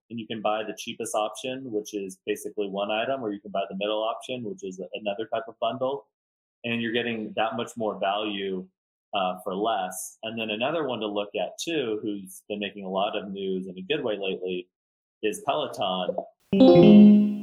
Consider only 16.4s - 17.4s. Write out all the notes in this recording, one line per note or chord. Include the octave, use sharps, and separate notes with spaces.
G3
C4
F4
E3
G#3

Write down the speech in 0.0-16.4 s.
And you can buy the cheapest option, which is basically one item, or you can buy the middle option, which is another type of bundle. And you're getting that much more value uh, for less. And then another one to look at too, who's been making a lot of news in a good way lately, is Peloton.